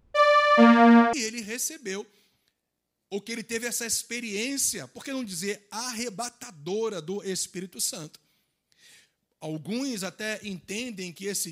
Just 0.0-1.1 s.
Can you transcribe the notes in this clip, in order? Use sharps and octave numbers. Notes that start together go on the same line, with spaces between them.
D5
A#3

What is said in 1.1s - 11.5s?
ele recebeu ou que ele teve essa experiência, por que não dizer arrebatadora do Espírito Santo? Alguns até entendem que esse